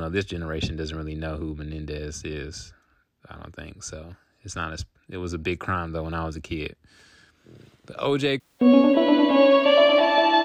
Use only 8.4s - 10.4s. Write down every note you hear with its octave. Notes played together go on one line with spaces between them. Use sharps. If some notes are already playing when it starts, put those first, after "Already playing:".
B3 C#5
C#4
D4
E4 B4
D4
D4
C#4 C#5
D4 D5
E4
D4
E4 A5
E4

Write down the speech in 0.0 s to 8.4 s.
know. This generation doesn't really know who Menendez is. I don't think so. It's not as. It was a big crime though when I was a kid. The OJ